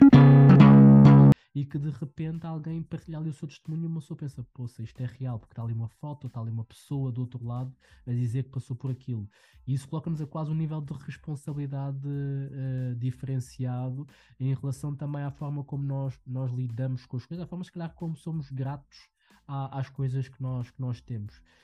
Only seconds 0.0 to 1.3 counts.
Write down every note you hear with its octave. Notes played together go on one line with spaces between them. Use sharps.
C#4
C#3 B3
F#3
C#3 G#3
C#3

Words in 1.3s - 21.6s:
e que de repente alguém partilha ali o seu testemunho e uma pessoa pensa, poxa, isto é real, porque está ali uma foto, está ali uma pessoa do outro lado a dizer que passou por aquilo. E isso coloca-nos a quase um nível de responsabilidade uh, diferenciado em relação também à forma forma como nós, nós lidamos com as coisas, a forma, se calhar, como somos gratos à, às coisas que nós, que nós temos.